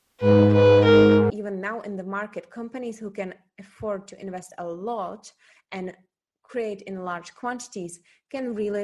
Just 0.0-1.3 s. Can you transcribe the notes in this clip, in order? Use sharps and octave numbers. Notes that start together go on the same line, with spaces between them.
G#2 B4
B4
A#4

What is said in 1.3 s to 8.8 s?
even now in the market companies who can afford to invest a lot and create in large quantities can really